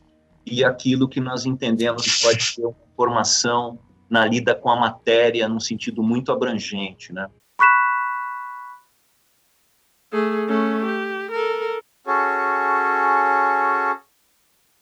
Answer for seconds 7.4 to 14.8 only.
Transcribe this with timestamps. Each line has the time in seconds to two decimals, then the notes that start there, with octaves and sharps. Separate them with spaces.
7.59 B5 C#6 F#6 B6 E7
10.12 A3 G#4
10.48 A3 C#4
10.85 G4
11.32 A4 A#4
12.07 C#4 F#4 G#4 A4 C#5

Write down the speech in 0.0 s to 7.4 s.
e aquilo que nós entendemos que pode ser uma formação na lida com a matéria num sentido muito abrangente, né?